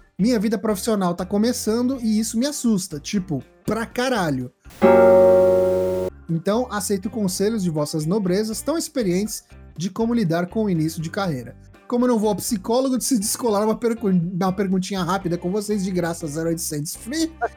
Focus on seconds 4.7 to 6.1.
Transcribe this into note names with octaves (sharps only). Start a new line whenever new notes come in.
F#2 A#3 F4 G4 C#5 E6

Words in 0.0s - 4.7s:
Minha vida profissional tá começando e isso me assusta, tipo, pra caralho.